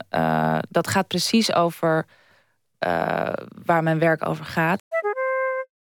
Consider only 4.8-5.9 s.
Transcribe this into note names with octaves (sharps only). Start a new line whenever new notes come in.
E5
G#4
C5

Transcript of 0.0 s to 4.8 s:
eh, dat gaat precies over eh, waar mijn werk over gaat.